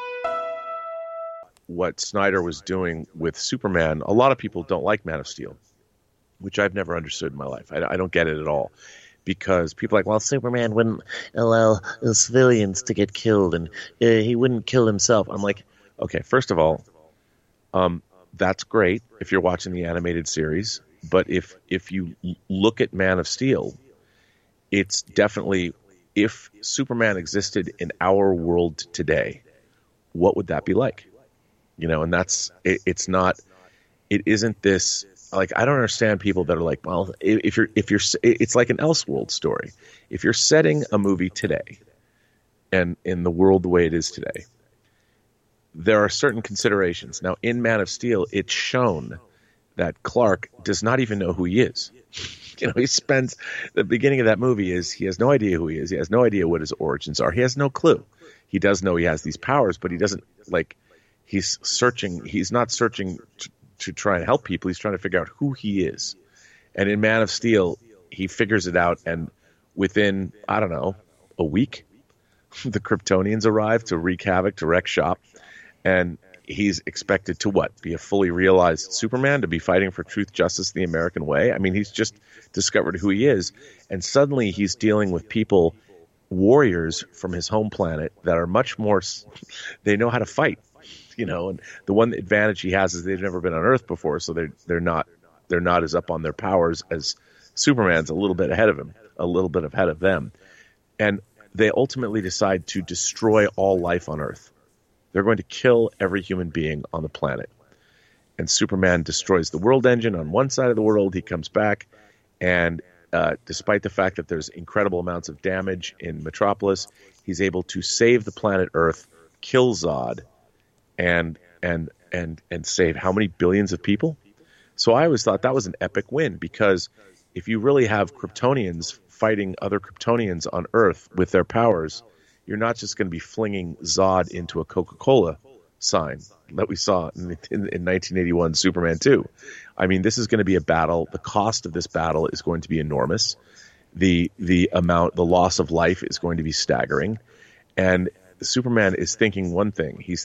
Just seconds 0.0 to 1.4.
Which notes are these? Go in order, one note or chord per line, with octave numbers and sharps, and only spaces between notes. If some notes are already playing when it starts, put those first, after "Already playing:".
Already playing: B4
E5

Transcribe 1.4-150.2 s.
what Snyder was doing with Superman. A lot of people don't like Man of Steel, which I've never understood in my life. I, I don't get it at all because people are like, well, Superman wouldn't allow civilians to get killed and uh, he wouldn't kill himself. I'm like, okay, first of all, um, that's great if you're watching the animated series, but if if you look at Man of Steel, it's definitely if Superman existed in our world today, what would that be like? You know, and that's it, it's not it isn't this like I don't understand people that are like, well, if you're if you're it's like an Elseworld story. If you're setting a movie today, and in the world the way it is today, there are certain considerations. Now, in Man of Steel, it's shown that Clark does not even know who he is. You know, he spends the beginning of that movie is he has no idea who he is. He has no idea what his origins are. He has no clue. He does know he has these powers, but he doesn't like he's searching he's not searching to, to try and help people. He's trying to figure out who he is. And in Man of Steel, he figures it out, and within I don't know a week, the Kryptonians arrive to wreak havoc, to wreck shop, and he's expected to what be a fully realized Superman to be fighting for truth, justice, the American way. I mean, he's just discovered who he is, and suddenly he's dealing with people, warriors from his home planet that are much more. They know how to fight you know, and the one advantage he has is they've never been on Earth before, so they're they're not they're not as up on their powers as Superman's a little bit ahead of him, a little bit ahead of them, and they ultimately decide to destroy all life on Earth. They're going to kill every human being on the planet. And Superman destroys the world engine on one side of the world. He comes back, and uh, despite the fact that there's incredible amounts of damage in Metropolis, he's able to save the planet Earth, kill Zod, and and and and save how many billions of people? So I always thought that was an epic win because if you really have Kryptonians fighting other Kryptonians on Earth with their powers, you're not just going to be flinging Zod into a Coca-Cola sign that we saw in, in, in 1981 Superman 2. I mean, this is going to be a battle. The cost of this battle is going to be enormous. The the amount, the loss of life is going to be staggering, and Superman is thinking one thing. He's